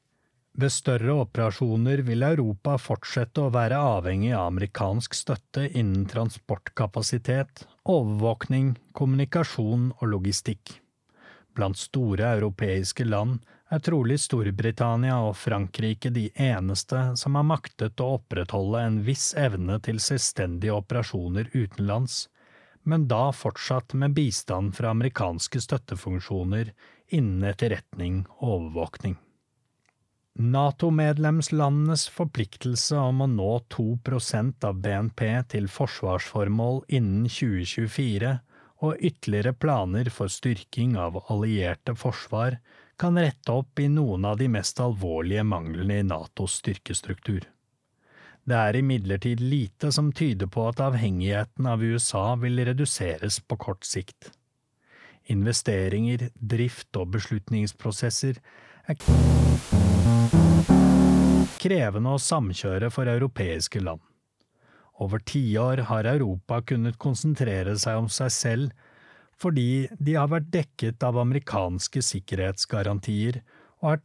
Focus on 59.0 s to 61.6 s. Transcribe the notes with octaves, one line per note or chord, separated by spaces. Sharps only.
D#2 B2
F2 G#2
A#2
E2 G2 E3
D2 D3 F#3 C4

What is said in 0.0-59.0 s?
Ved større operasjoner vil Europa fortsette å være avhengig av amerikansk støtte innen transportkapasitet, overvåkning, kommunikasjon og logistikk. Blant store europeiske land er trolig Storbritannia og Frankrike de eneste som har maktet å opprettholde en viss evne til selvstendige operasjoner utenlands, men da fortsatt med bistand fra amerikanske støttefunksjoner innen etterretning og overvåkning. NATO-medlemslandenes forpliktelse om å nå 2% av BNP til forsvarsformål innen 2024 og ytterligere planer for styrking av allierte forsvar kan rette opp i noen av de mest alvorlige manglene i Natos styrkestruktur. Det er imidlertid lite som tyder på at avhengigheten av USA vil reduseres på kort sikt. Investeringer, drift og beslutningsprosesser er